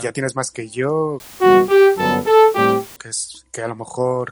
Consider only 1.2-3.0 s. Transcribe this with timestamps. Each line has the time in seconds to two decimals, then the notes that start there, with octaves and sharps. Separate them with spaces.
1.41 F#1 E2 B2 G3 F#4
1.69 G4
1.98 G1 F#2 D3 F#3 B3 A4
2.26 A4
2.55 A2 G3 C4 G4